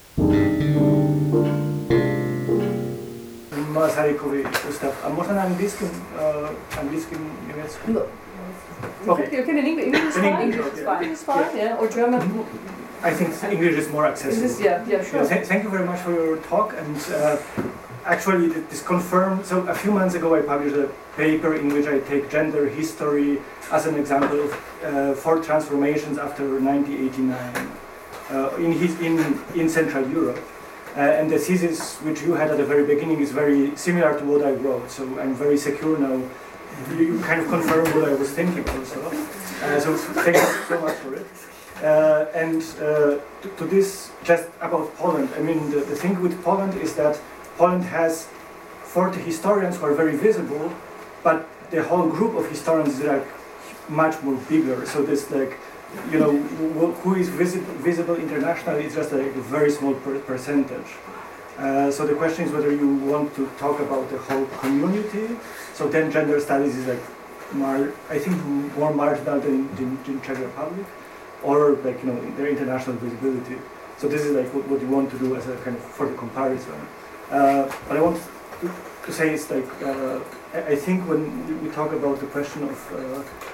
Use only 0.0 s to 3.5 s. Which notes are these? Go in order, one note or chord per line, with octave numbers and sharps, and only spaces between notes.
F2 C3 D#3 G3 D4 G#4
G2
D3
C3 D#3 G3 D4 G#4
G#3 D4 F4 A#4
C3 G#3 D4 F4 A#4
G3 A#3 F4 G#4